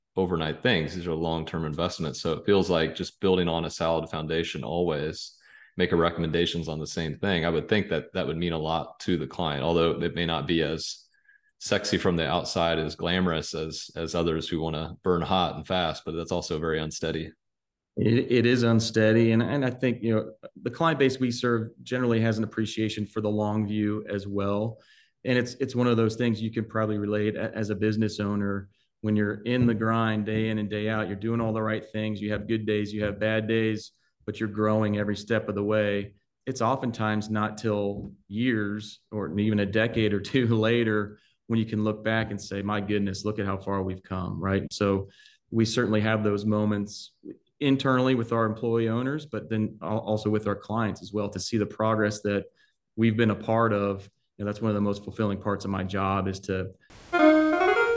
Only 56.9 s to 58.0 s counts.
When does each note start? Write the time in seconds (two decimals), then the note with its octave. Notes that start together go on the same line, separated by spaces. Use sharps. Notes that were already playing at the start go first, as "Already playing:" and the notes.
57.13 F4
57.19 D#4
57.52 F4
57.60 F#4
57.67 G#4
57.76 A#4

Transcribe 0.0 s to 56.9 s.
overnight things. These are long term investments. So it feels like just building on a solid foundation always make a recommendations on the same thing. I would think that that would mean a lot to the client, although it may not be as sexy from the outside as glamorous as as others who want to burn hot and fast, but that's also very unsteady. It, it is unsteady, and and I think you know the client base we serve generally has an appreciation for the long view as well, and it's it's one of those things you can probably relate as a business owner when you're in the grind day in and day out. You're doing all the right things. You have good days, you have bad days, but you're growing every step of the way. It's oftentimes not till years or even a decade or two later when you can look back and say, "My goodness, look at how far we've come!" Right. So we certainly have those moments internally with our employee owners, but then also with our clients as well to see the progress that we've been a part of. Know, that's one of the most fulfilling parts of my job is to